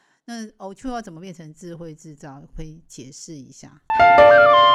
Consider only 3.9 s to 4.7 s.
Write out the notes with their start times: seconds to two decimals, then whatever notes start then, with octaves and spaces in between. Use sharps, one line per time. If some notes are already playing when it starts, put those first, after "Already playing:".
Already playing: A5
4.00 F5
4.18 D5
4.31 G6
4.38 F6
4.46 D6
4.53 C6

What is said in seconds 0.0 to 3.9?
那偶趣要怎么变成智慧制造？可以解释一下。